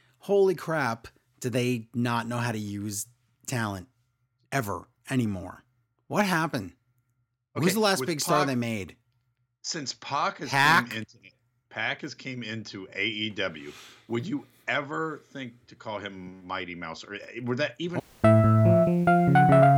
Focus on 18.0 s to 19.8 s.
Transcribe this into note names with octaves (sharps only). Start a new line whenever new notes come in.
A2 E5
A2
F3
F3
F3 F5
C#3
F#5
C#3 E5
F5